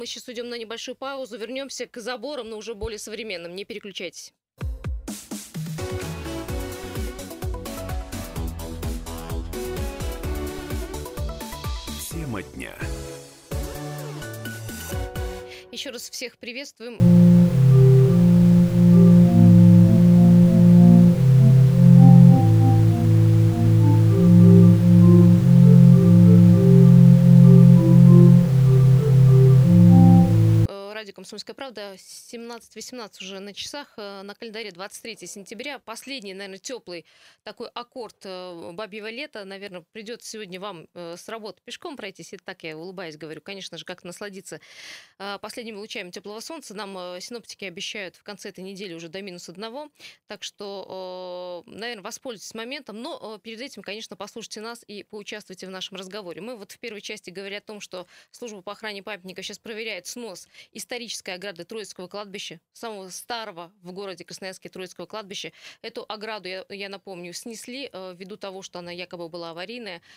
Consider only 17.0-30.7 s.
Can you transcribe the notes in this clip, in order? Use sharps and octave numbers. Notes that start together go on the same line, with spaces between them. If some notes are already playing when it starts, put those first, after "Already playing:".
Already playing: A#2 F3
C3 E3
G4
A#2 F3
A#2 F3
G4
A2 F3 A#3
A#2 F3 A3
A#3
A#2 F3 A3
A#3
C3 E3
A3
C3 F3
C4
A2 E3 C4
C4
A2 E3 A#3
A2 E3 A#3
D4
A2 F3 G4
G4
A2 F3
F4
C3 F3
A4
A2 F3 G4
A4
C3 F3 G4
C3 F3
G4
C3 F3 E4
F4
C3 E3
G4
C3 E3 A4
G4
A2 F3
C4
A2 E3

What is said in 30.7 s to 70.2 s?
Э, Радио «Комсомольская правда». 17-18 уже на часах. Э, На календаре 23 сентября. Последний, наверное, теплый такой аккорд э, бабьего лета. Наверное, придется сегодня вам с работы пешком пройтись. Это так я улыбаюсь, говорю. Конечно же, как насладиться последними лучами теплого солнца. Нам синоптики обещают в конце этой недели уже до минус одного. Так что, наверное, воспользуйтесь моментом. Но перед этим, конечно, послушайте нас и поучаствуйте в нашем разговоре. Мы вот в первой части говорили о том, что служба по охране памятника сейчас проверяет снос исторической ограды Троицкого кладбища, самого старого в городе Красноярске Троицкого кладбища. Эту ограду, я, я напомню, снесли э, ввиду того, что она якобы была аварийная.